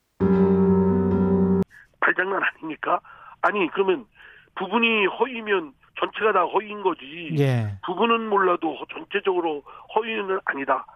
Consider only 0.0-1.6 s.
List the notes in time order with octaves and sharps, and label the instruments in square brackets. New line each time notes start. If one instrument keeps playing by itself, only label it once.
[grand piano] F#2 [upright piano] G3
[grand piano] F#3
F#2
B3
[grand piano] F#2 [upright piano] G3
[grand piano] F#3